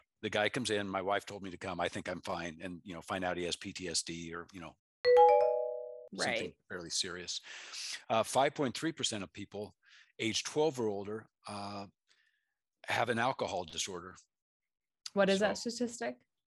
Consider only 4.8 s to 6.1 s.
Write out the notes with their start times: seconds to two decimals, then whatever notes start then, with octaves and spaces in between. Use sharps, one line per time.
5.05 B4
5.17 G#5
5.29 D5
5.41 D#5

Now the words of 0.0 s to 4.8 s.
The guy comes in. My wife told me to come. I think I'm fine, and you know, find out he has PTSD or you know